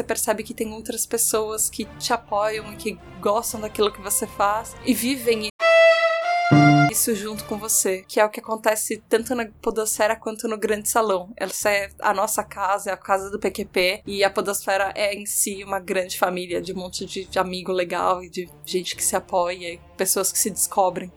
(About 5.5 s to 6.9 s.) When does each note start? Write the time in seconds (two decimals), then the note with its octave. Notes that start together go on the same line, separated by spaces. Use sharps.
5.61 E5
6.23 F5
6.52 D3 F5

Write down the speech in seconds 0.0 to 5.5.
percebe que tem outras pessoas que te apoiam e que gostam daquilo que você faz e vivem